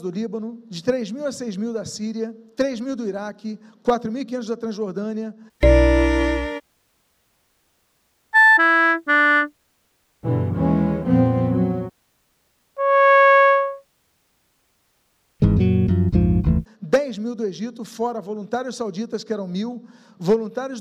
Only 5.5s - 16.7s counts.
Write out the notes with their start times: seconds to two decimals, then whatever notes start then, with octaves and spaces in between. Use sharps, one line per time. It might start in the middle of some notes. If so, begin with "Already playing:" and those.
5.63 B1 D4 E4 A#4 D5
8.35 A5
8.58 E4
9.08 D4
10.24 G2 B2 D3 E3
10.56 D#2 E3 G#3 C#4
11.06 F2 A#2 F3 G3 B3 C4
11.50 F#3
12.79 C#5
15.42 G#1 G#2 E3 G#3
15.57 F#2 A#2 C#3 F#3
15.88 F#2 F3
16.12 A#1 F2 G#2 F3
16.44 F#1 D#2 E3 A3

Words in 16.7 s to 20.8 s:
10 mil do Egito, fora voluntários sauditas, que eram mil, voluntários